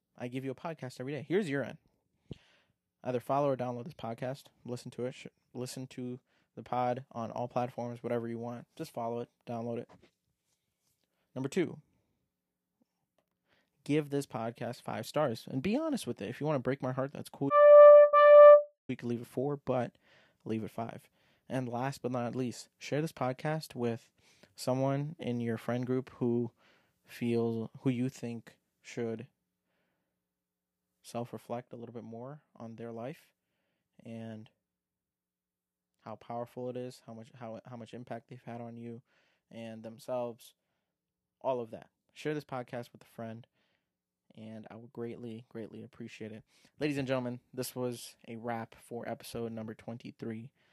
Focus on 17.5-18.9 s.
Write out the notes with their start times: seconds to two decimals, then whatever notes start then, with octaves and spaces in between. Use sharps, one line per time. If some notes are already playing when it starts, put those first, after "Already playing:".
Already playing: D5
18.13 D5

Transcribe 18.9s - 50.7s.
You can leave it four, but leave it five. And last but not least, share this podcast with someone in your friend group who feels who you think should self reflect a little bit more on their life and how powerful it is, how much how how much impact they've had on you and themselves, all of that. Share this podcast with a friend, and I would greatly, greatly appreciate it. Ladies and gentlemen, this was a wrap for episode number 23